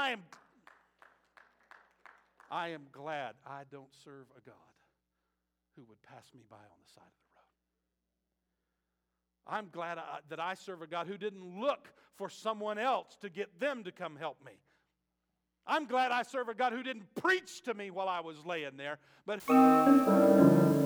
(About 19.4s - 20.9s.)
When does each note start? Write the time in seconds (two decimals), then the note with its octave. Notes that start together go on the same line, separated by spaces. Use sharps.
19.48 D#3 C4 C#6 D#6 E6
19.87 C#4
20.06 A2 D#3 G3
20.38 D3 F3 C#4